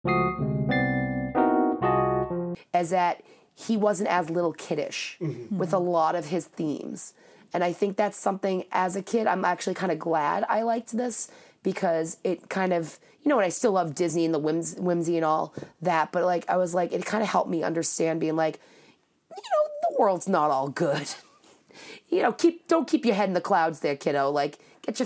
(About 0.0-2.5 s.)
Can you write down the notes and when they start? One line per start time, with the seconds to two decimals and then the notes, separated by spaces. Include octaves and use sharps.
0.04 C#2 F3 A3 F#4 D#6 C7
0.38 D2 C3 G#3
0.68 C2 B3 C4 D5 A6 C7
1.35 B3 C4 D#4 E4 F#4 A#4
1.81 C2 F4 F#4 G#4 D#5 A5
2.30 F3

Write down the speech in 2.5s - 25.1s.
is that he wasn't as little kiddish mm-hmm. with a lot of his themes. And i think that's something as a kid i'm actually kind of glad i liked this because it kind of you know and i still love disney and the whims, whimsy and all that but like i was like it kind of helped me understand being like you know the world's not all good you know keep don't keep your head in the clouds there kiddo like get your